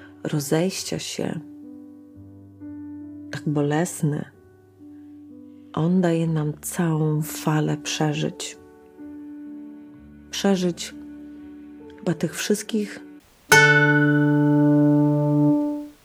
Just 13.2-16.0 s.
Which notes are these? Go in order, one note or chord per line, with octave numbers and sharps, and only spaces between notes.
D3 D4 A4 F#6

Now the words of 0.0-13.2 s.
rozejścia się, tak bolesny, on daje nam całą falę przeżyć. Przeżyć chyba tych wszystkich